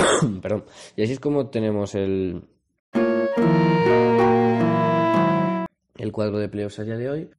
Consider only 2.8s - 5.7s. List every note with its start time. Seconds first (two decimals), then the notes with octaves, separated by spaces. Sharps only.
2.95 A2 A#3 F4 C#5
3.38 D#3 F3 A#3 E4 A#4
3.86 A#2 A#3 F#4 D#5
4.18 F#4 G5 B5
4.60 F#2 E3 E4
5.14 G#2 D#3 F#3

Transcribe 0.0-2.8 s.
perdón, y así es como tenemos el,